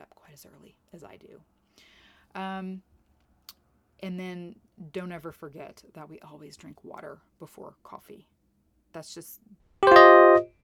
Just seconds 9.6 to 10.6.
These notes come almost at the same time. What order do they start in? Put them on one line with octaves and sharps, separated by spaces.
G4 C5 F4 D#5